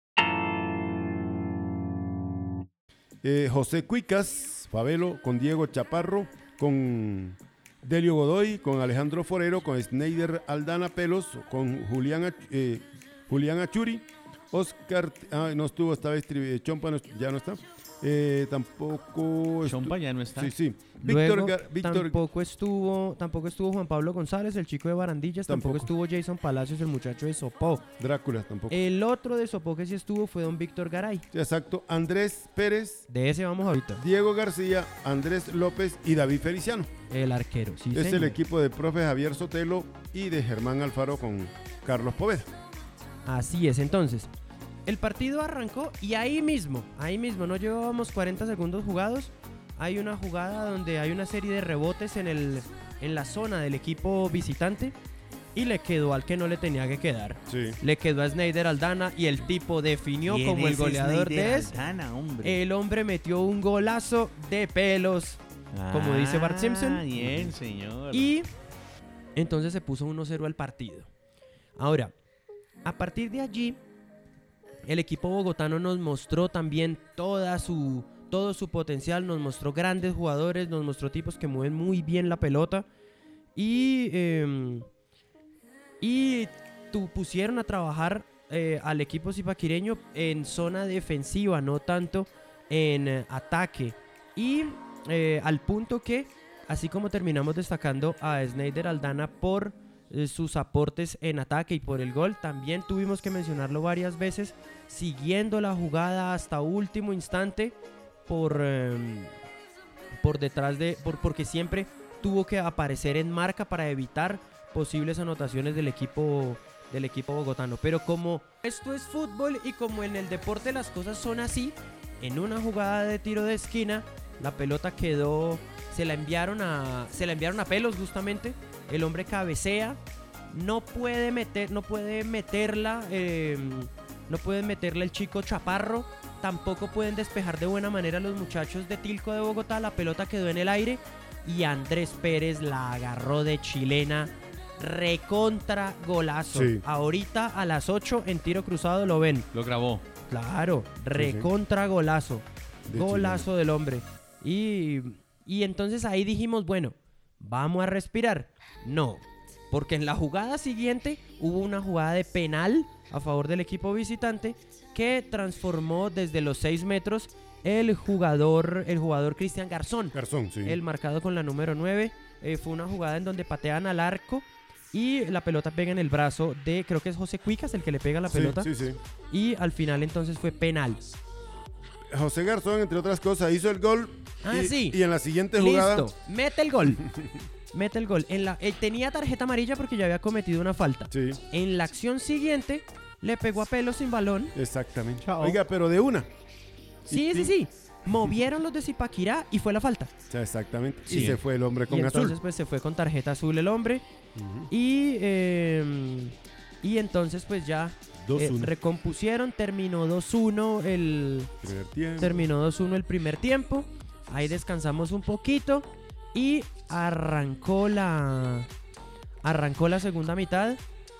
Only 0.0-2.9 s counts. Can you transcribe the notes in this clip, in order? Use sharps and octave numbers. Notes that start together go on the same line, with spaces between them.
F#2 A2 E3 F4 A4 A#5